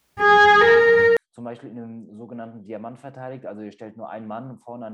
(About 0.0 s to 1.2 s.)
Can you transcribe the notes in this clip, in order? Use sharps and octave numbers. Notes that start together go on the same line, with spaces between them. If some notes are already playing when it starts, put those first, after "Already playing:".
G#4
A#4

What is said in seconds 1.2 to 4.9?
zum Beispiel in einem sogenannten Diamant verteidigt, also ihr stellt nur einen Mann vorne an